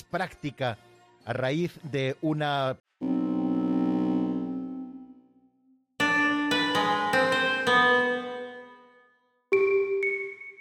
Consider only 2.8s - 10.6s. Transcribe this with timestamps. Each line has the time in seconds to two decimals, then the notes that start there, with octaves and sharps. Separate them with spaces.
3.01 B1 C4
6.00 D4
6.51 B4
6.75 G#3
7.13 C4
7.32 C5
7.67 B3
9.52 G4 D7
10.03 C#7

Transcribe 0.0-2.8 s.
práctica a raíz de una